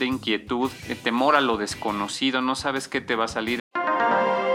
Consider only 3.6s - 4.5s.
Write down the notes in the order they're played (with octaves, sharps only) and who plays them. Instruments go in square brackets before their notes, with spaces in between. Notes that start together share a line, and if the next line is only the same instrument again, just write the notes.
[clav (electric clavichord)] F4 [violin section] G4 C5 F5
[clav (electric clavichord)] D#4
A#3
G3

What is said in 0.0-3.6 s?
de inquietud, de temor a lo desconocido, no sabes qué te va a salir